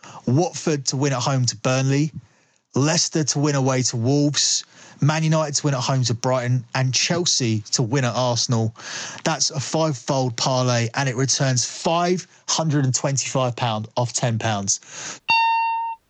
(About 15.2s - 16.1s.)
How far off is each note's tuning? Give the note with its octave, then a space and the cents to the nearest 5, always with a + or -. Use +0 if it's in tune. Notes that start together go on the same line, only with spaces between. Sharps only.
A#5 -35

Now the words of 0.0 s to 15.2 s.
Watford to win at home to Burnley, Leicester to win away to Wolves, Man United to win at home to Brighton, and Chelsea to win at Arsenal. That's a five fold parlay and it returns £525 off £10.